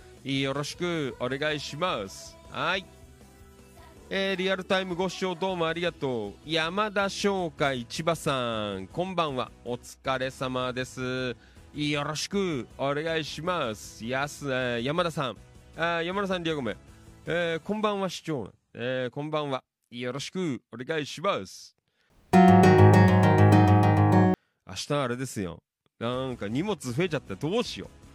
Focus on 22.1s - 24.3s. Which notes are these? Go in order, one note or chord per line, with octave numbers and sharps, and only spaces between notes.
F#3 F4
G#2
D#3 F#4
G#2
F#3 F#4
G#2
D#3
G#2
F#3 D#4
G#2
D#3
G#2
F#3